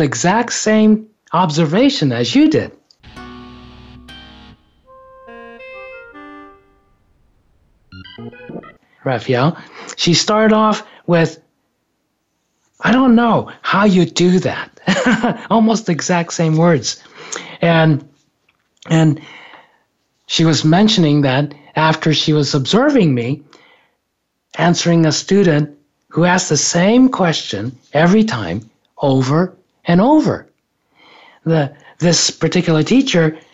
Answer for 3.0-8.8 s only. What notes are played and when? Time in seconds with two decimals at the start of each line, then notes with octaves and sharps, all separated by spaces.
3.04 E2 G#2 B2 A3
3.16 C2 B3 F#4 C#6 D6
4.09 G#2 D#3 G5
4.87 C5
5.27 A#3
5.59 C5
5.74 G4
5.92 A#4
6.14 D4 G4
7.92 F#2 F6
8.04 B5 G6
8.18 A#2 A#3 G#4
8.32 B4 G#5
8.49 D#3 F3 F#3 A3 A#3 D4
8.63 D#5 E5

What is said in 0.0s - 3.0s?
exact same observation as you did,